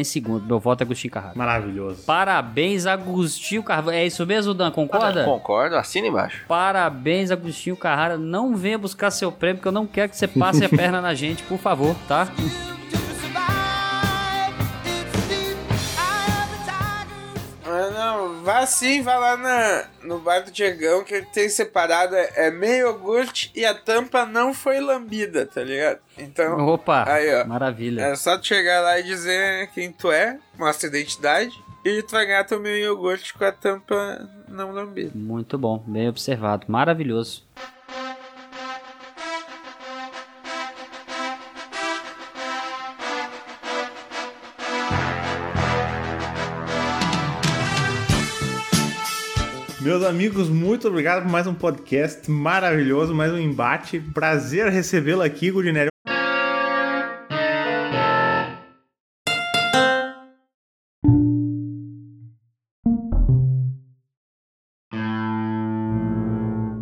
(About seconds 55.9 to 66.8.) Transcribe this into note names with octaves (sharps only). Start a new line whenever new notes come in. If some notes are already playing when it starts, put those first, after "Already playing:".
F3 A#3 C#4 C#5
D3 D#4
A3 A#3 B4
D#2 C3 F3 A4
F5
F5
C4
A#2 D4
A#3
E1
C3
A2
A#1